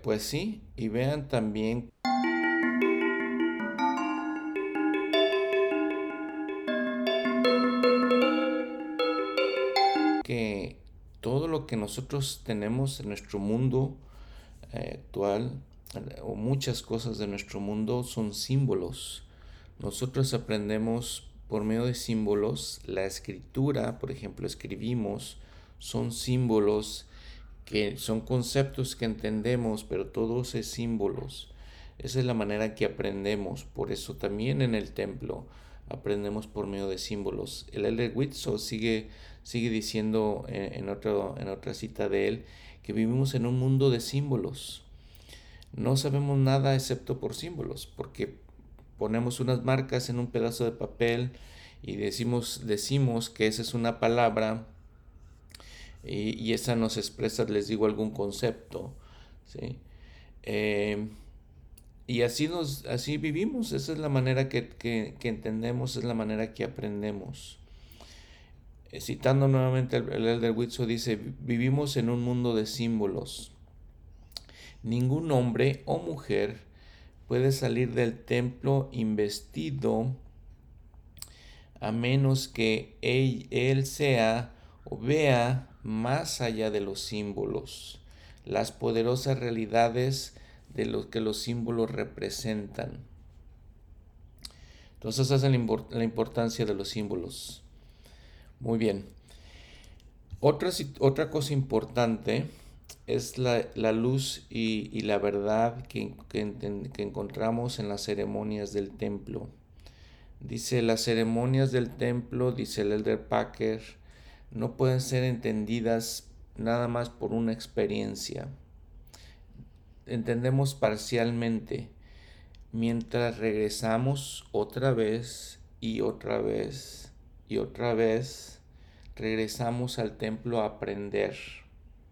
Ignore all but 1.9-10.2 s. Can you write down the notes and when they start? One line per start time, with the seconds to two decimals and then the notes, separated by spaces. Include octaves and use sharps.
2.05 B3 G5
2.24 E4
2.44 E4
2.63 B3
2.82 G4
3.01 E4
3.20 B3
3.40 E4
3.60 A3
3.78 C4 A5
3.97 D#4 C6
4.18 D#4
4.36 D#4
4.56 G4
4.75 D#4
4.94 G4
5.13 G4 E5
5.33 G4
5.53 G4
5.71 D#4
5.91 G4
6.10 D#4
6.29 D#4
6.49 G4
6.68 B3 D#5
6.87 B3
7.07 G4 E5
7.25 B3
7.45 B3 B4
7.64 B3
7.83 B3 B4
8.03 B3
8.11 B4
8.22 D#4 C5
8.42 D#4
8.60 D#4
8.80 D#4
8.99 D#4 B4
9.18 G4
9.38 G4 C5
9.57 G4
9.76 G4 G5
9.95 D#4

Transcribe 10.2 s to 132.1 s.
que todo lo que nosotros tenemos en nuestro mundo eh, actual, o muchas cosas de nuestro mundo, son símbolos. Nosotros aprendemos por medio de símbolos. La escritura, por ejemplo, escribimos, son símbolos que son conceptos que entendemos, pero todos es símbolos. Esa es la manera que aprendemos. Por eso también en el templo aprendemos por medio de símbolos. El Elder Whitso sigue, sigue diciendo en, en otra cita de él que vivimos en un mundo de símbolos. No sabemos nada excepto por símbolos, porque ponemos unas marcas en un pedazo de papel y decimos, decimos que esa es una palabra y, esa nos expresa, les digo, algún concepto. ¿sí? Eh, y así, nos, así vivimos, esa es la manera que, entendemos, es la manera que aprendemos. Eh, citando nuevamente el, el Elder Whitso, dice, vivimos en un mundo de símbolos. Ningún hombre o mujer puede salir del templo investido a menos que él, él sea o vea más allá de los símbolos, las poderosas realidades de lo que los símbolos representan. Entonces esa es la, importancia de los símbolos. Muy bien. Otra, otra cosa importante es la, luz y, la verdad que, que encontramos en las ceremonias del templo. Dice, las ceremonias del templo, dice el Elder Packer, no pueden ser entendidas nada más por una experiencia. Entendemos parcialmente mientras regresamos otra vez y otra vez y otra vez, regresamos al templo a aprender.